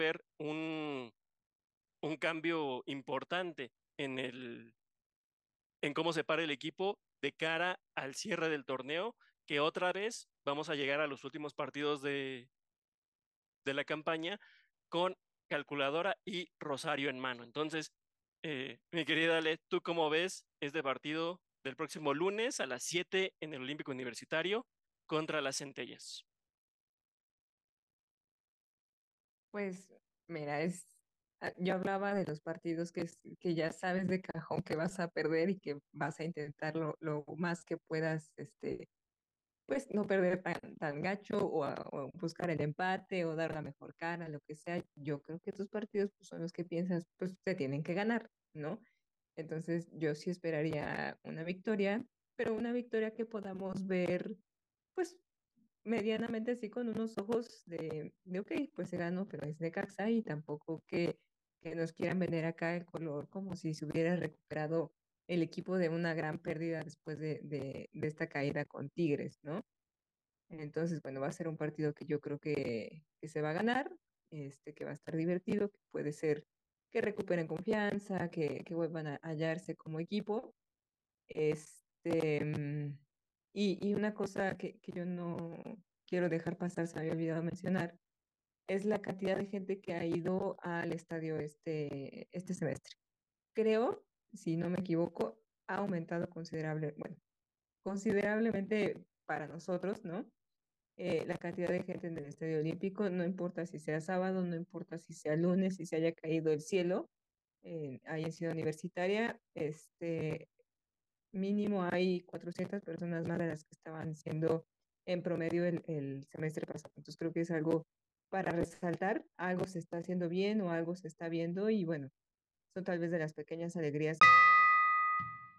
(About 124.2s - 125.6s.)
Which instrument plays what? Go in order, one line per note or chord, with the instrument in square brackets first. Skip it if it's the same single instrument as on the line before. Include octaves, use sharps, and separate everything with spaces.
[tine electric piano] D#6 B6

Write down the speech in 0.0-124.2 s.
ver un, un cambio importante en, el, en cómo se para el equipo de cara al cierre del torneo, que otra vez vamos a llegar a los últimos partidos de, de la campaña con calculadora y rosario en mano. Entonces, eh, mi querida Ale, ¿tú cómo ves este partido del próximo lunes a las 7 en el Olímpico Universitario contra las centellas. Pues, mira, es, yo hablaba de los partidos que, que ya sabes de cajón que vas a perder y que vas a intentar lo, más que puedas, este, pues no perder tan, tan gacho o, buscar el empate o dar la mejor cara, lo que sea. Yo creo que estos partidos pues, son los que piensas, pues se tienen que ganar, ¿no? Entonces yo sí esperaría una victoria, pero una victoria que podamos ver, pues medianamente así con unos ojos de, de ok, pues se ganó, pero es de Caxa y tampoco que, que nos quieran vender acá el color como si se hubiera recuperado el equipo de una gran pérdida después de, de, de esta caída con Tigres, ¿no? Entonces, bueno, va a ser un partido que yo creo que, que se va a ganar, este, que va a estar divertido, que puede ser que recuperen confianza, que, que vuelvan a hallarse como equipo. Este, mm, y, y una cosa que, que yo no quiero dejar pasar, se me había olvidado mencionar, es la cantidad de gente que ha ido al estadio este, este semestre. Creo, si no me equivoco, ha aumentado considerable, bueno, considerablemente para nosotros, ¿no? Eh, la cantidad de gente en el Estadio Olímpico, no importa si sea sábado, no importa si sea lunes, si se haya caído el cielo, eh, ahí en Universitaria, este, mínimo hay 400 personas más de las que estaban siendo en promedio el, el semestre pasado. Entonces creo que es algo para resaltar, algo se está haciendo bien o algo se está viendo y bueno, son tal vez de las pequeñas alegrías